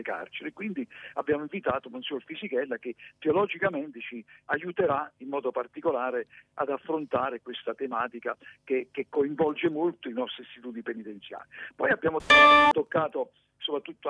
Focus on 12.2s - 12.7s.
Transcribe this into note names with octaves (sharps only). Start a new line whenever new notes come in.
D4